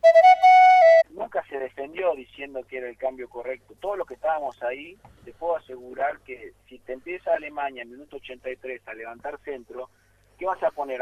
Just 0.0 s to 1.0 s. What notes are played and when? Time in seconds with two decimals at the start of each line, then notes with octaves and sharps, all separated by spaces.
0.04 E5
0.14 E5
0.23 F#5
0.43 F#5
0.82 E5